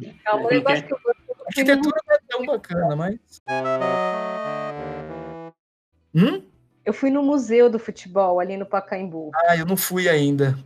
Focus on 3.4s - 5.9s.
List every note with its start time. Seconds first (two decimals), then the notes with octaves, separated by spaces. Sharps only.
3.48 C3 G#5
3.64 E5
3.80 F#3 D#5
4.12 A3
4.44 D3
4.76 D#2
5.08 E3